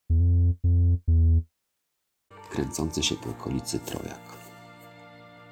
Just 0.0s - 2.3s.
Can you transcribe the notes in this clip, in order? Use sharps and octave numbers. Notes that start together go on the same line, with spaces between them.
E2
F2
F2
E2